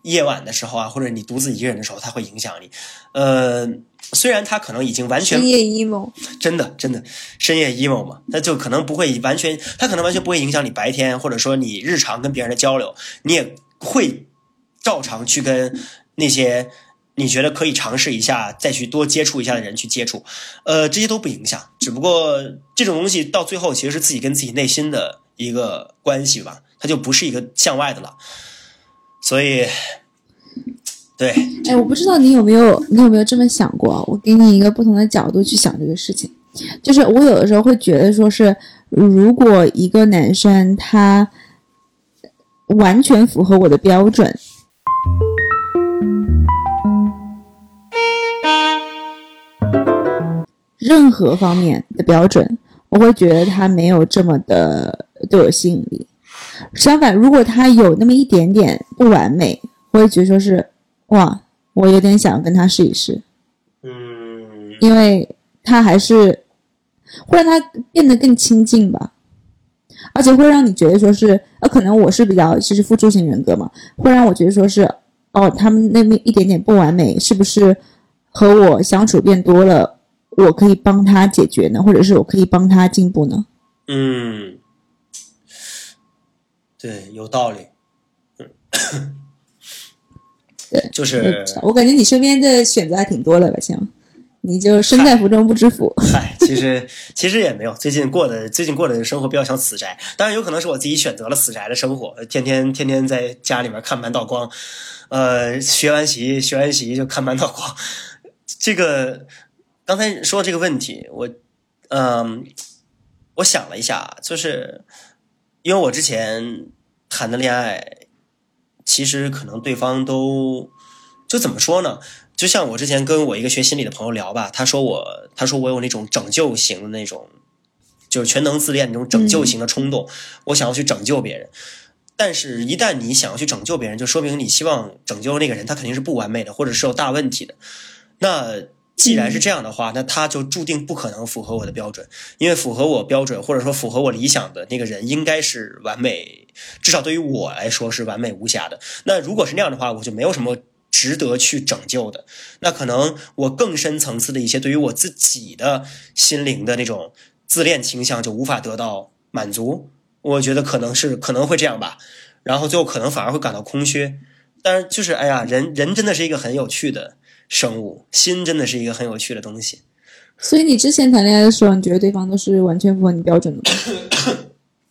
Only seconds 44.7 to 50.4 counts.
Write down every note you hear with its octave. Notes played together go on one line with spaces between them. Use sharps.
C6
F2
A4
A#6
E6
F4
G#3
D#2
B5
G5
G#3
A#4
D#4
G#2
C#4 G4 E5
D#4 F4 A4 C5 D5 E5
E4 F#4 B4 D5
E3